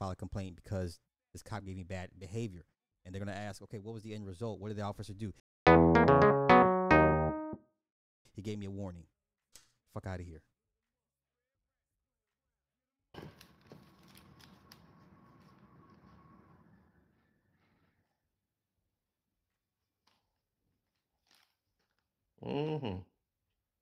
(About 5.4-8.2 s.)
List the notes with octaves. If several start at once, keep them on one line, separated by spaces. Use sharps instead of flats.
E2 B3
A#3
C#3
G#3
F#3 B3
D#2 D#4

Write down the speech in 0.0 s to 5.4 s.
to file a complaint because this cop gave me bad behavior, and they're gonna ask, okay, what was the end result? What did the officer do?